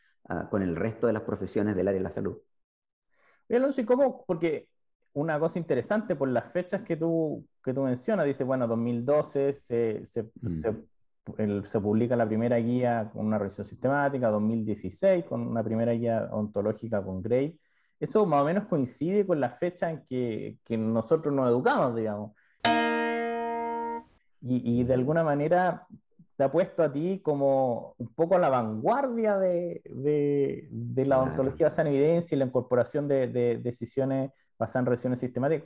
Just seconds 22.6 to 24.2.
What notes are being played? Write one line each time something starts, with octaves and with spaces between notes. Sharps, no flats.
A#3 D#4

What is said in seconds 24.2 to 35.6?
Y, y, de alguna manera te ha puesto a ti como un poco a la vanguardia de, de, de la ontología basada en evidencia y la incorporación de, de, decisiones basadas en revisiones sistemáticas.